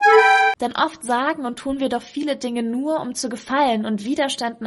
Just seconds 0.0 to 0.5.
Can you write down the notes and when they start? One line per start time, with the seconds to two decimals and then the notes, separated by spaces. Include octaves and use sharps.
0.02 G#5
0.07 A4
0.12 B5
0.17 G5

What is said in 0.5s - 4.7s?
Denn oft sagen und tun wir doch viele Dinge nur, um zu gefallen und Widerständen